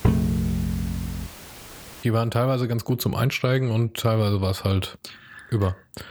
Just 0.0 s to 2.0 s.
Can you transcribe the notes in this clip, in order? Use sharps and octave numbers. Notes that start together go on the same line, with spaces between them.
A#1 F2 C3 A3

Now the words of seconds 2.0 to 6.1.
Die waren teilweise ganz gut zum Einsteigen und teilweise war es halt über.